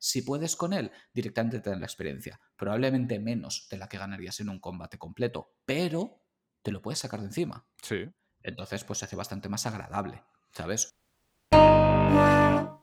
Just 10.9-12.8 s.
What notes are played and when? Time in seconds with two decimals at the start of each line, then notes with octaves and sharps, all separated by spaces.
11.53 G1 D#4
12.10 D4